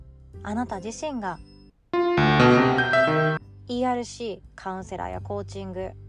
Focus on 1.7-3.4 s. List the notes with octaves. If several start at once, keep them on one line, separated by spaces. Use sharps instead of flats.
F4
D2
B2
C3
G6
E5
D#3